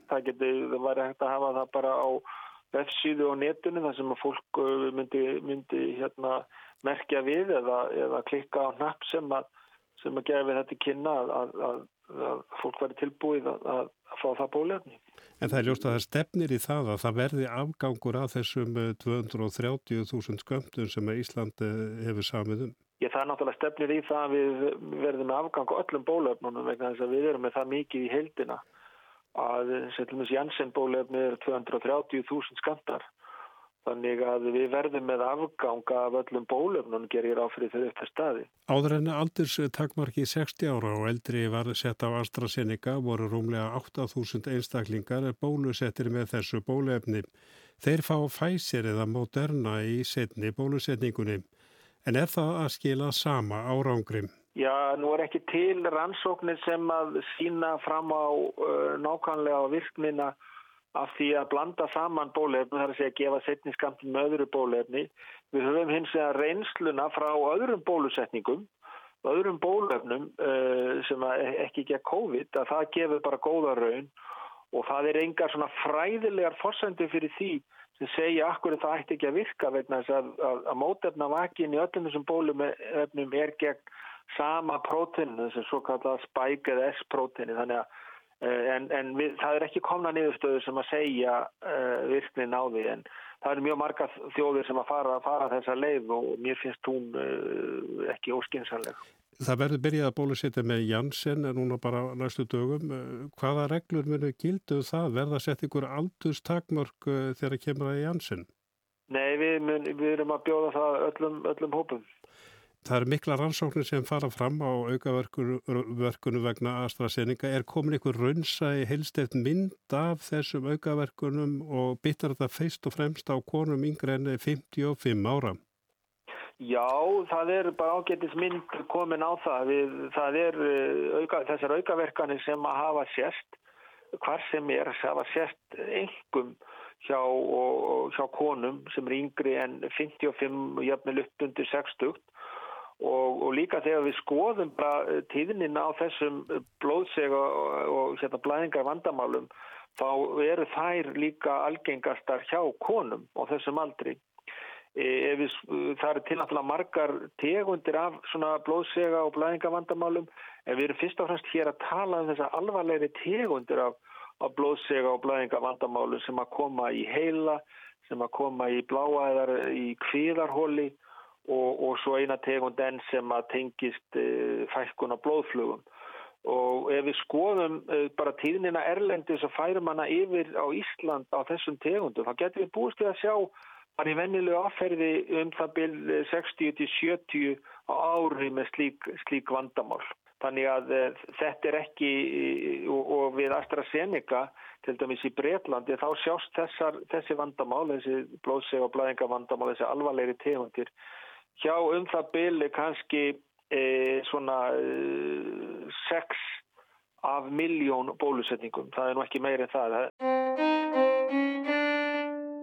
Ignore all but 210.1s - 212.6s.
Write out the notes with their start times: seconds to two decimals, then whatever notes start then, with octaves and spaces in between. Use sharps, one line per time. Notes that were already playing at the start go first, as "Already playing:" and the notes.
210.21 C4
210.57 D#4
210.94 C4
211.30 C#4
211.66 D4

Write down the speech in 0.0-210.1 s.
Það getur, það væri hægt að hafa það bara á websíðu og netunni þar sem að fólk uh, myndi, myndi hérna, merkja við eða, eða klikka á napp sem að, sem að gefa þetta kynna að, að, að fólk væri tilbúið að fá það bólefni. En það er ljóst að það stefnir í það að það verði afgangur af þessum 230.000 uh, skömmtum sem Íslandi uh, hefur samið um. Ég það er náttúrulega stefnir í það að við verðum afgang á öllum bólöfnunum vegna þess að við erum með það mikið í heildina að setjum við Janssen bólöfni er 230.000 skantar þannig að við verðum með afgang af öllum bólöfnunum gerir áfrið þau til staði. Áður en aldurs takmarki 60 ára og eldri var sett á AstraZeneca voru rúmlega 8.000 einstaklingar bólusettir með þessu bólöfni. Þeir fá Pfizer eða Moderna í setni bólusetningunni. En er það að skila sama árangrim? Já, nú er ekki til rannsóknir sem að sína fram á uh, nákvæmlega virknina af því að blanda saman bólefni, þar að segja að gefa setningskamtin með öðru bólefni. Við höfum hins vegar reynsluna frá öðrum bólusetningum, öðrum bólefnum uh, sem ekki ekki að COVID, að það gefur bara góða raun og það er engar svona fræðilegar fórsendu fyrir því sem segja akkur það ætti ekki að virka vegna þess að, að, að mótefna vakin í öllum þessum bólumefnum er gegn sama prótinu, þess að svo kallað spike eða S-prótinu þannig að Eh, en, en við, það er ekki komna niðurstöður sem að segja uh, virknin á því en það eru mjög marga þjóðir sem að fara, fara þessa leið og mér finnst hún uh, ekki óskinsanleg. Það verður byrjað að bólusetja með Janssen en núna bara næstu dögum. Hvaða reglur munu gildu um það? Verða setja ykkur aldurstakmörk þegar kemur það í Janssen? Nei, við, mun, við erum að bjóða það öllum, öllum hópum. Það eru mikla rannsóknir sem fara fram á aukaverkunum vegna AstraZeneca. Er komin einhver raunsa í heilsteft mynd af þessum aukaverkunum og byttar þetta feist og fremst á konum yngre enn 55 ára? Já, það er bara ágættis mynd komin á það. Við, það er eh, auka, þessar aukaverkanir sem að hafa sérst, hvar sem er að hafa sérst engum hjá, hjá konum sem er yngri enn 55, jafnvel upp undir 60 Og, og líka þegar við skoðum bara eh, tíðnina á þessum eh, blóðsega og, og hérna, blæðingar vandamálum þá eru þær líka algengastar hjá konum á þessum aldri. E, við, það eru til náttúrulega margar tegundir af svona blóðsega og blæðingar vandamálum en við erum fyrst og fremst hér að tala um þessa alvarlegri tegundir af, af blóðsega og blæðingar vandamálum sem að koma í heila, sem að koma í bláæðar, í kvíðarhóli og, og svo eina tegund enn sem að tengist uh, fælkuna blóðflugum og ef við skoðum uh, bara tíðnina Erlendis og færum hana yfir á Ísland á þessum tegundum þá getur við búist við að sjá bara í vennilegu afferði um það byrj 60-70 á ári með slík, slík vandamál. Þannig að þetta er ekki og, og við AstraZeneca til dæmis í Breitlandi þá sjást þessar, þessi vandamál, þessi blóðseg og blæðinga vandamál, þessi alvarlegri tegundir hjá um það byli kannski e, svona e, 6 af miljón bólusetningum. Það er nú ekki meir en það.